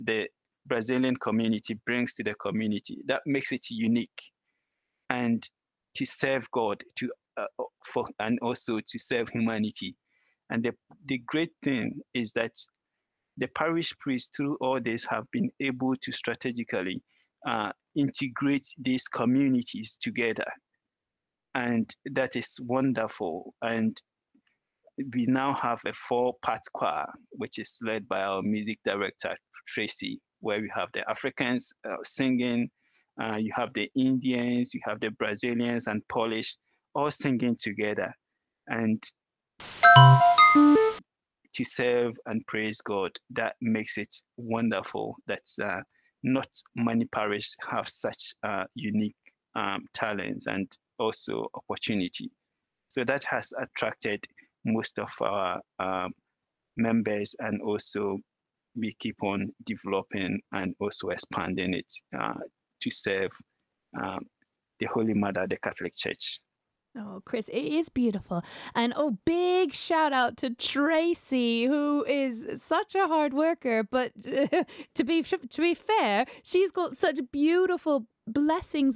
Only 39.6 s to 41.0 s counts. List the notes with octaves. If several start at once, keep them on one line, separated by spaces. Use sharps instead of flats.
F5 E6 G6
C3 B5 C6
F5
D#6 C7
D4
A4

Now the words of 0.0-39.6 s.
the Brazilian community brings to the community, that makes it unique. And to serve God, to uh, for and also to serve humanity. And the, the great thing is that the parish priests through all this have been able to strategically uh, integrate these communities together. And that is wonderful. And we now have a four-part choir, which is led by our music director, Tracy, where we have the Africans uh, singing, uh, you have the Indians, you have the Brazilians and Polish, all singing together. And